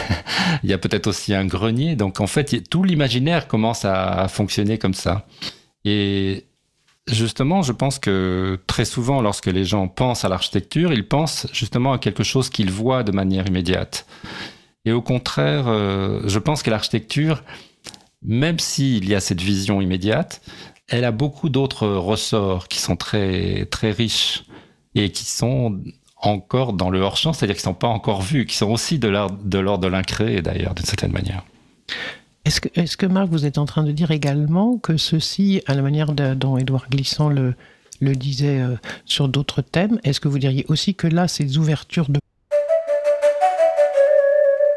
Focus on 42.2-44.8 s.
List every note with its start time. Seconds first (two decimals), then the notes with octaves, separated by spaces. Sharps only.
42.51 D5
42.69 E5
42.88 D5
43.05 D5
43.22 D5
43.41 F#5
43.58 E5
43.77 D5
43.95 C#5
44.07 D5
44.19 C#5
44.32 D5
44.45 C#5
44.58 D5